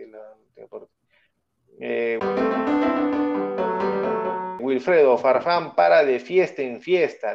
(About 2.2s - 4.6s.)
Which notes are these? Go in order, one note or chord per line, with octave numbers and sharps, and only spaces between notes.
G3 B3
A3 C4
A3 C4
B3 D4
C4 E4
B3 D4
B3 D4
G3 B3
F#3 A3
G3 B3
G3
F#3 A3
F#3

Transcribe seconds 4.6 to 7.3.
Wilfredo Farfán para de fiesta en fiesta.